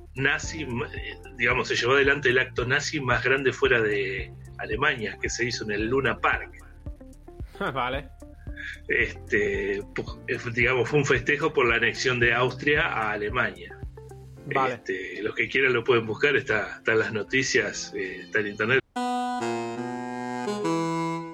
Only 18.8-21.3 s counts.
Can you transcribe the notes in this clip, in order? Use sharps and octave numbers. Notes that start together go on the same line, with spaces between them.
B3
A#2
B2
G#3
E3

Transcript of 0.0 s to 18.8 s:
nazi, digamos, se llevó adelante el acto nazi más grande fuera de Alemania, que se hizo en el Luna Park. vale. Este, digamos, fue un festejo por la anexión de Austria a Alemania. Vale. Este, los que quieran lo pueden buscar, está, están las noticias, eh, está en internet,